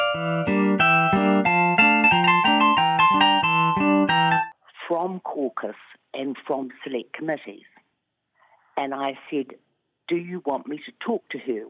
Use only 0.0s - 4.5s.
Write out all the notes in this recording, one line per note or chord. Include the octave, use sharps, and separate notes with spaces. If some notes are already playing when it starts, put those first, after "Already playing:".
Already playing: D5 F5
E3
G3 A#3 D4
E3 E5 G5
G3 A#3 D4
F3 F5 A5
A3 D4 F5 A5
A5
F3 G5 A#5
A#5
A5 C6
A3 D4 G5 A#5
A5 C6
E3 G5 A#5
A5 C6
G3 D4
G5 A#5
E3 A5 C6
G3 D4
E3 G5 A#5
A5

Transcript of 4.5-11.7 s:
from caucus and from select committees. And I said, Do you want me to talk to her?